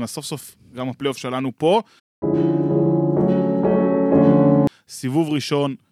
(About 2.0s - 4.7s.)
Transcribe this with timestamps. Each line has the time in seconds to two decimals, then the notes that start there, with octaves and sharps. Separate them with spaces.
2.22 D3 F3 G#3 C#4 E4
2.70 D3 F3 G#3 C#4 E4
3.16 F#3 A3 C#4
3.63 F#3 A3 C#4
4.10 D3 F3 A3 C#4 F4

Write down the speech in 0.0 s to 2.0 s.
אז סוף סוף גם הפלייאוף שלנו פה,